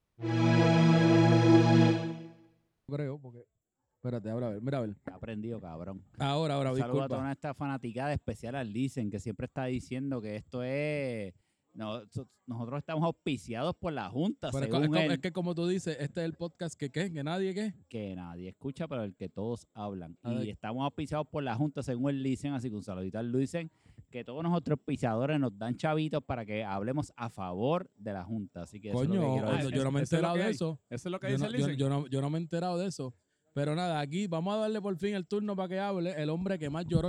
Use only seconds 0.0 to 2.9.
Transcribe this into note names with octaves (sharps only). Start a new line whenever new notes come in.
A#2 E3 E4 G#5